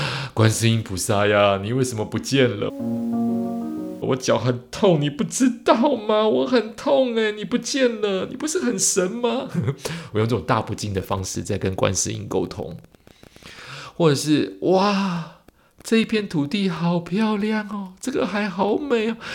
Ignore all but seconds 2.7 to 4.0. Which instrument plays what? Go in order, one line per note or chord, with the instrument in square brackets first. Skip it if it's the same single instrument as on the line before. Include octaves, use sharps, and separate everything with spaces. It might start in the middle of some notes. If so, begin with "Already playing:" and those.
Already playing: [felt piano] C#4
A#2
A#2
A#3
F#3
A#3
D#4
F#3